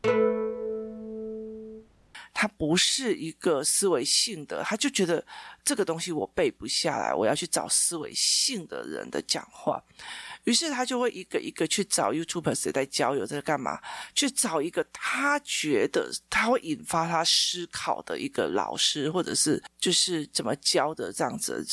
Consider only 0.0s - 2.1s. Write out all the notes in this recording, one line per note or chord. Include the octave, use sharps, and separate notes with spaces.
A3 B4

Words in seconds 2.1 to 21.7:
他不是一个思维性的，他就觉得这个东西我背不下来，我要去找思维性的人的讲话。于是他就会一个一个去找 YouTuber 谁在交友在干嘛，去找一个他觉得他会引发他思考的一个老师，或者是就是怎么教的这样子的